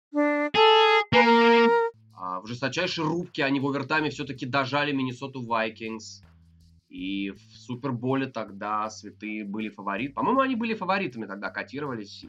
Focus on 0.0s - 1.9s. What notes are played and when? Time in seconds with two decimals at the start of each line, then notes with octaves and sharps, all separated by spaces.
0.13 D4
0.55 G#4 A4
1.13 A#3 B4 G#5 A#5
1.25 A#4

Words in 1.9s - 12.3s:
а, в жесточайшей рубке они в овертайме все-таки дожали Миннесоту Вайкингс. И в Суперболе тогда святые были фавориты. По-моему, они были фаворитами тогда, котировались.